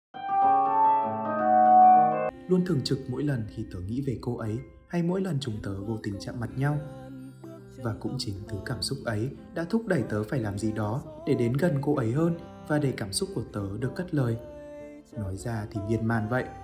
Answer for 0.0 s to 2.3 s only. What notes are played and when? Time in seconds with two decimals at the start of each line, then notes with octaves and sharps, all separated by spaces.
0.14 G5
0.28 G4
0.42 C#3
0.65 A4
0.84 E5
1.03 A2
1.25 D#4
1.39 F#4
1.65 F#5
1.81 D5
1.94 D#3
2.11 C5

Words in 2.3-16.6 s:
luôn thường trực mỗi lần khi tớ nghĩ về cô ấy, hay mỗi lần chúng tớ vô tình chạm mặt nhau. Và cũng chính thứ cảm xúc ấy đã thúc đẩy tớ phải làm gì đó để đến gần cô ấy hơn và để cảm xúc của tớ được cất lời. Nói ra thì miên man vậy.